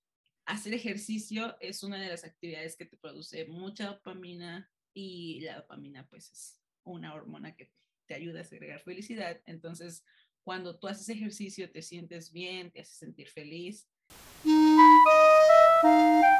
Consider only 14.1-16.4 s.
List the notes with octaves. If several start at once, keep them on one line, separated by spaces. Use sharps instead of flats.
D#4
B5
D#5 D#6
E5
D#4 F5
G5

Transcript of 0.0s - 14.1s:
hacer ejercicio es una de las actividades que te produce mucha dopamina y la dopamina pues es una hormona que te ayuda a segregar felicidad. Entonces, cuando tú haces ejercicio te sientes bien, te hace sentir feliz